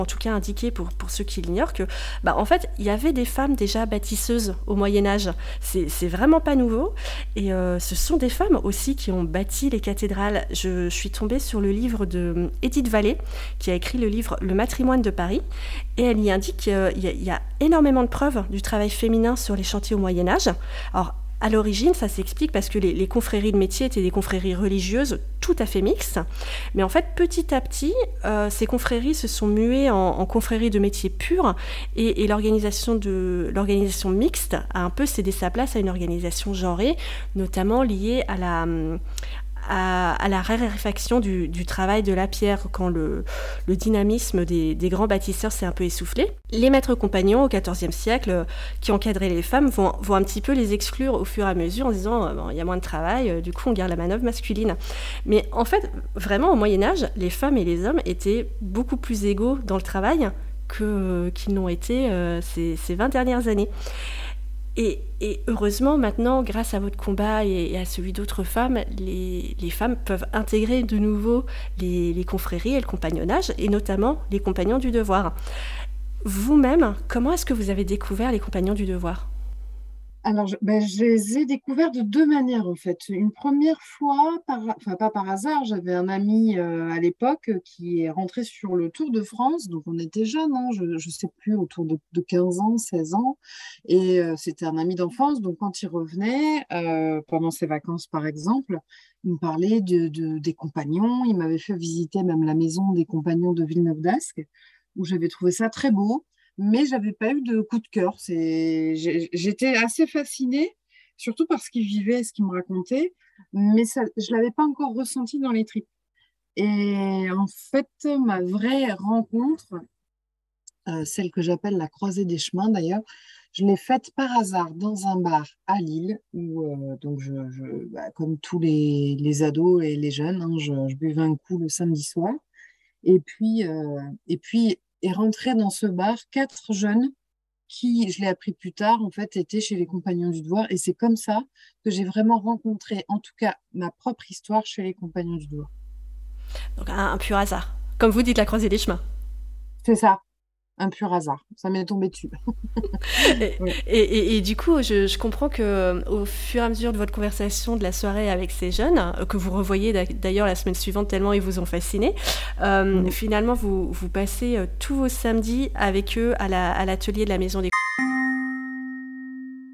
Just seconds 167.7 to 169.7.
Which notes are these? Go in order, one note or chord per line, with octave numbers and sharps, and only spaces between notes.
C6 D#6 A6 A#6 C7
C4 A#6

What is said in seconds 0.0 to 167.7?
en tout cas indiquer pour, pour ceux qui l'ignorent, que, bah, en fait, il y avait des femmes déjà bâtisseuses au Moyen-Âge. C'est vraiment pas nouveau. Et euh, ce sont des femmes aussi qui ont bâti les cathédrales. Je, suis tombée sur le livre de Edith Vallée, qui a écrit le livre Le matrimoine de Paris. Et elle y indique qu'il y, y, a énormément de preuves du travail féminin sur les chantiers au Moyen-Âge. Alors, à l'origine, ça s'explique parce que les, confréries de métier étaient des confréries religieuses tout à fait mixtes. Mais en fait, petit à petit, euh, ces confréries se sont muées en, confréries de métiers purs et, de l'organisation mixte a un peu cédé sa place à une organisation genrée, notamment liée à la, à, la raréfaction du, travail de la pierre quand le, dynamisme des, grands bâtisseurs s'est un peu essoufflé. Les maîtres compagnons au XIVe siècle qui encadraient les femmes vont, un petit peu les exclure au fur et à mesure en disant euh, il y a moins de travail, euh, du coup on garde la manœuvre masculine. Mais en fait, vraiment au Moyen Âge, les femmes et les hommes étaient beaucoup plus égaux dans le travail qu'ils n'ont été euh, ces, ces 20 dernières années. Et, heureusement, maintenant, grâce à votre combat et, à celui d'autres femmes, les, femmes peuvent intégrer de nouveau les, les, confréries et le compagnonnage, et notamment les compagnons du devoir. Vous-même, comment est-ce que vous avez découvert les compagnons du devoir? Alors, je, ben, je, les ai découverts de deux manières, en fait. Une première fois, enfin pas par hasard, j'avais un ami euh, à l'époque qui est rentré sur le Tour de France, donc on était jeunes, hein, je ne sais plus, autour de, 15 ans, 16 ans, et euh, c'était un ami d'enfance, donc quand il revenait, euh, pendant ses vacances par exemple, il me parlait de, de des compagnons, il m'avait fait visiter même la maison des compagnons de Villeneuve-d'Ascq, où j'avais trouvé ça très beau mais j'avais pas eu de coup de cœur. J'étais assez fascinée, surtout par ce qu'il vivait, ce qu'il me racontait, mais ça, je l'avais pas encore ressenti dans les tripes. Et en fait, ma vraie rencontre, euh, celle que j'appelle la croisée des chemins d'ailleurs, je l'ai faite par hasard dans un bar à Lille, où euh, donc je, bah, comme tous les, les, ados et les jeunes, hein, je, je, buvais un coup le samedi soir. Et puis, euh, et puis et rentré dans ce bar quatre jeunes qui, je l'ai appris plus tard, en fait, étaient chez les Compagnons du Devoir. Et c'est comme ça que j'ai vraiment rencontré, en tout cas, ma propre histoire chez les Compagnons du Devoir. Donc un, pur hasard. Comme vous dites, la croisée des chemins. C'est ça un pur hasard. Ça m'est tombé dessus. et, du coup, je, comprends que euh, au fur et à mesure de votre conversation de la soirée avec ces jeunes, euh, que vous revoyez d'ailleurs la semaine suivante tellement ils vous ont fasciné, euh, mm. finalement vous, vous passez tous vos samedis avec eux à l'atelier de la Maison des